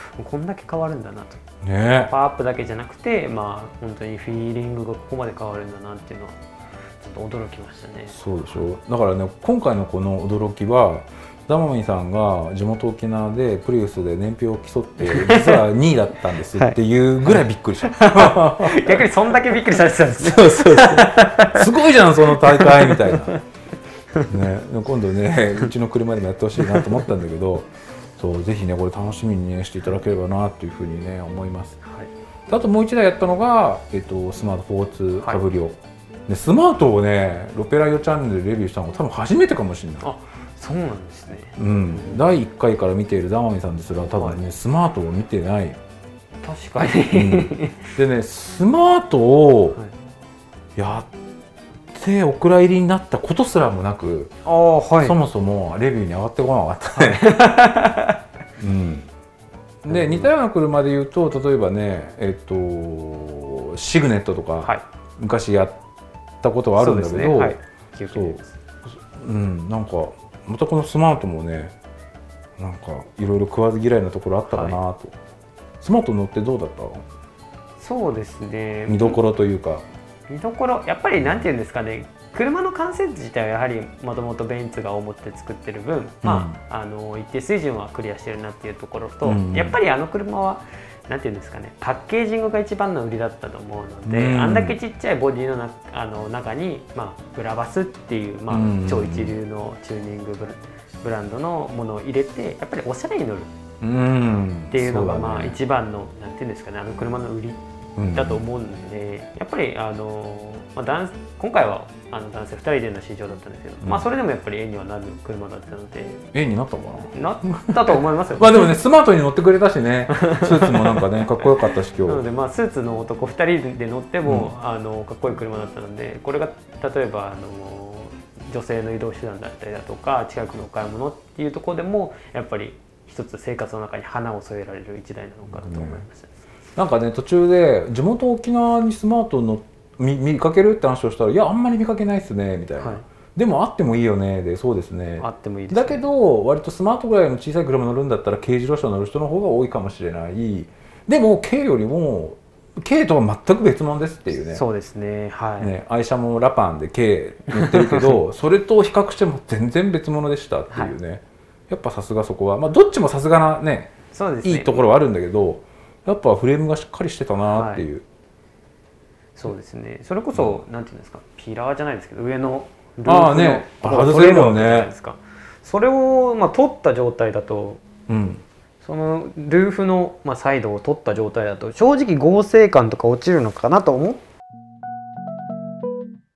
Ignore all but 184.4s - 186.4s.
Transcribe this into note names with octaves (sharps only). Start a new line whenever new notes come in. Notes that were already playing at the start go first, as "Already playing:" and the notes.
Already playing: F#5
A#2 A#3
A#2 A#3 F#5
C#3 F#3 A#3 F#5
E5
F#5
C#3 F#3 A#3 E5
G3 A#3 B4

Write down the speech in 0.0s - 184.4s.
こんだけ変わるんだなと。うん、ね。パワーアップだけじゃなくて、まあ、本当にフィーリングがここまで変わるんだなっていうのはちょっと驚きましたね。そうでしょ。だからね今回のこの驚きは ザマミンさんが地元沖縄でプリウスで燃費を競って実は2位だったんですっていうぐらいびっくりした、逆にそんだけびっくりされてたんですね。そうそうそう。すごいじゃんその大会みたいな、ね、今度ね うちの車でもやってほしいなと思ったんだけどそうぜひねこれ楽しみにねしていただければなというふうにね思います。はい。あともう一台やったのが、えっと、スマートフォーツカブリオ、でスマートをねロペライオチャンネルでレビューしたのが多分初めてかもしれない。あそうなんですね。うん、第1回から見ているザマミさんですら多分ね、スマートを見てない、確かに、うん。でねスマートをやってお蔵入りになったことすらもなく、はい。そもそもレビューに上がってこなかった。ね、うん、で似たような車で言うと例えばねえっとシグネットとか、はい。昔やったことはあるんだけどね。はい。記憶にあります。う。ん、なんかまたこのスマートもねなんかいろいろ食わず嫌いなところあったかなと、スマート乗ってどうだったそうですね。見どころというか、見どころやっぱりなんていうんですかね車の完成度自体はやはりもともとベンツが思って作ってる分、まあ、あの一定水準はクリアしてるなっていうところと、うん。やっぱりあの車はなんていうんですかねパッケージングが一番の売りだったと思うので、うん。あんだけちっちゃいボディのなあの中に、まあ、ブラバスっていう、まあうん。超一流のチューニングブラブランドのものを入れてやっぱりおしゃれに乗るうん。っていうのがまあそ一番のなんていうんですかねあの車の売りうだと思うんで、やっぱりあの、まあ、男 今回はあの男性2人での試乗だったんですけど、うん。まあ、それでもやっぱり絵にはなる車だったので絵になったのかな？なったと思いますよ。まあでもねスマートに乗ってくれたしね。スーツもなんかね かっこよかったし今日。なので、まあ、スーツの男2人で乗っても、あのかっこいい車だったのでこれが 例えばあの女性の移動手段だったりだとか近くのお買い物っていうところでもやっぱり一つ生活の中に花を添えられる一台なのかなと思いました。なんかね途中で地元沖縄にスマートの見見かけるって話をしたら「いやあんまり見かけないっすね」みたいな、はい。でもあってもいいよね」でそうですね。あってもいいですね。だけど割とスマートぐらいの小さい車乗るんだったら軽自動車乗る人の方が多いかもしれない。でも軽よりも軽とは全く別物ですっていうね。そうですね。はい、ね愛車もラパンで軽乗ってるけど それと比較しても全然別物でしたっていうね、やっぱさすがそこは。まあどっちもさすがなねそうですね。いいところはあるんだけどやっぱフレームがしっかりしてたなっていう、そうですね。それこそ、なんていうんですか？ピラーじゃないですけど上のルーフのああね外せるもんね。それを、まあ、取った状態だとうん。そのルーフの、まあ、サイドを取った状態だと正直合成感とか落ちるのかなと思っ